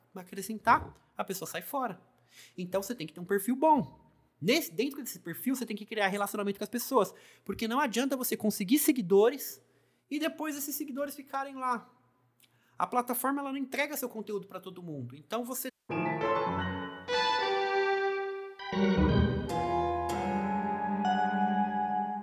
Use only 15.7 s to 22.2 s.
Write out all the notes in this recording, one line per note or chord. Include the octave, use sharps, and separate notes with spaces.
A2 D#3 F3 G#5 D7 E7
A5 B6
A4 C#5 C6 E6
B4 G#5 A5 C#6
F#2
F#6 A#6 F#7
B4 A5
G4
G5 B5
F#3 G3 A#4 A#5 C#6 F#6
D2 D#3 G3 B4
E2 B2 G3 G#3 G6
E2 F4 B4 G#5
F#2 D3 G3 G#3
F#5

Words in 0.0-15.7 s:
pra acrescentar, a pessoa sai fora. Então você tem que ter um perfil bom. Nesse, dentro desse perfil, você tem que criar relacionamento com as pessoas. Porque não adianta você conseguir seguidores e depois esses seguidores ficarem lá. A plataforma ela não entrega seu conteúdo para todo mundo. Então você